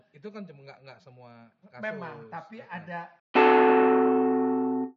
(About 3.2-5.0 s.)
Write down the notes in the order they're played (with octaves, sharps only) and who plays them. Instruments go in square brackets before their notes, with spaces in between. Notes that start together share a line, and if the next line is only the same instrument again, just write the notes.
[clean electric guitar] C3 F#4 A4